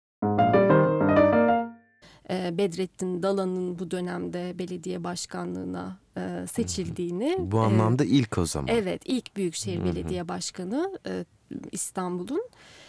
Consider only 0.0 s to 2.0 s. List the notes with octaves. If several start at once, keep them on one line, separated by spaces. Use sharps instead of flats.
G#2
A#1 F5
G3 D5
D#3 C5
D#3
G2
D#5
D#4 D5
A#3 D5
F5